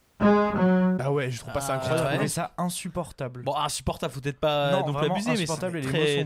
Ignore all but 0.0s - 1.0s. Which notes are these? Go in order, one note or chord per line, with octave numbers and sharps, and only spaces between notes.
G#3
F#3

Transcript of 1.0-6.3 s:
Ah ouais, je trouve pas ça Ah, J'ai incroyable. ouais. trouvé ça insupportable. Bon, insupportable, faut peut-être pas Non, non plus vraiment abuser, mais c'est insupportable et les